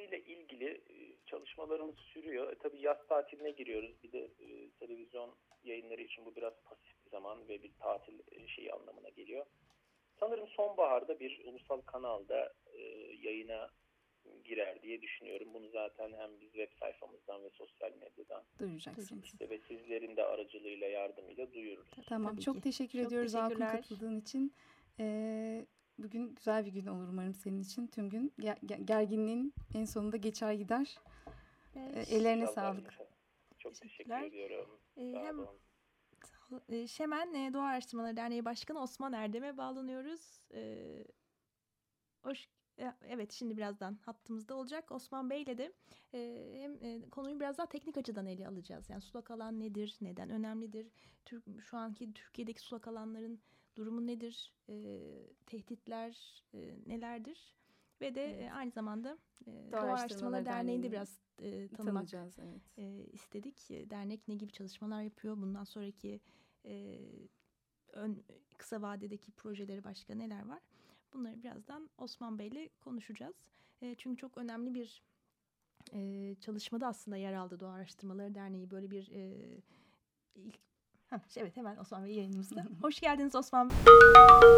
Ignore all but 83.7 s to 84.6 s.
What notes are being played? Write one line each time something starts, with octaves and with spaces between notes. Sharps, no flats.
A#4 D#6
F#6
F#5 D#6
D6
A#4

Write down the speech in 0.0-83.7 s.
ile ilgili e, çalışmalarımız sürüyor. E, tabii yaz tatiline giriyoruz. Bir de e, televizyon yayınları için bu biraz pasif bir zaman ve bir tatil e, şeyi anlamına geliyor. Sanırım sonbaharda bir ulusal kanalda e, yayına girer diye düşünüyorum. Bunu zaten hem biz web sayfamızdan ve sosyal medyadan Duyuracaksınız. işte ve sizlerin de aracılığıyla yardımıyla duyururuz. Tamam Tabii çok ki. teşekkür Çok ediyoruz Alkın teşekkürler. katıldığın için. Ee, bugün güzel bir gün olur umarım senin için. Tüm gün Ge- ge- gerginliğin en sonunda geçer gider. Evet. Ee, ellerine İnşallah, sağlık. Çok teşekkür ediyorum. Ee, Sağ hem. Ee, Şemen e, Doğa Araştırmaları Derneği Başkanı Osman Erdem'e bağlanıyoruz. Ee, hoş, e, evet şimdi birazdan hattımızda olacak. Osman Bey'le de e, hem e, konuyu biraz daha teknik açıdan ele alacağız. Yani sulak alan nedir, neden önemlidir, Türk, şu anki Türkiye'deki sulak alanların durumu nedir, e, tehditler e, nelerdir ve de e, aynı zamanda e, Doğa, Araştırmaları Derneği'nde biraz e, tanımak evet. e, istedik. Dernek ne gibi çalışmalar yapıyor? Bundan sonraki e, ön, kısa vadedeki projeleri başka neler var? Bunları birazdan Osman Bey'le konuşacağız. E, çünkü çok önemli bir e, çalışmada aslında yer aldı Doğa Araştırmaları Derneği. Böyle bir e, ilk... Heh, evet hemen Osman Bey yayınımızda. Hoş geldiniz Osman